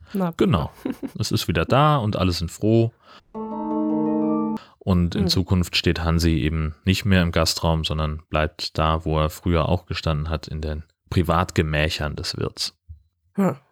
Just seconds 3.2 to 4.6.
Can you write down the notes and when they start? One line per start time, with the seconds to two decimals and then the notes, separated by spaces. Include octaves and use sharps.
3.34 A3
3.51 D#4
3.71 A3
3.90 D#3
4.06 D#5
4.22 D6